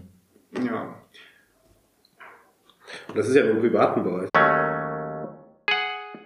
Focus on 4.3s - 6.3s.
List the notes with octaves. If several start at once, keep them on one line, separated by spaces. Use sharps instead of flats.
D#2 F#3 A3 C#4
G#4 F#5